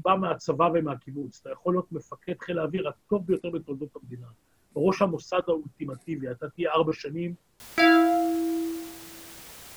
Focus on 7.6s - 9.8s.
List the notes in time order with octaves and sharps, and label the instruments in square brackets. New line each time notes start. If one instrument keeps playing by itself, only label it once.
[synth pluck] E4 F5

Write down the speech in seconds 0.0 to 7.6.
בא מהצבא ומהקיבוץ, אתה יכול להיות מפקד חיל האוויר הטוב ביותר בתולדות המדינה. ראש המוסד האולטימטיבי, אתה תהיה ארבע שנים,